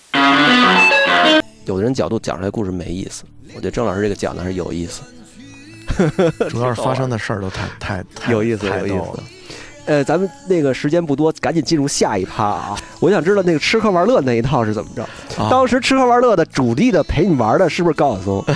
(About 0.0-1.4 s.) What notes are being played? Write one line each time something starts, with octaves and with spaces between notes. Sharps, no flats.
C#3
D3
B3
F#2
A5
C#5
F2
D#4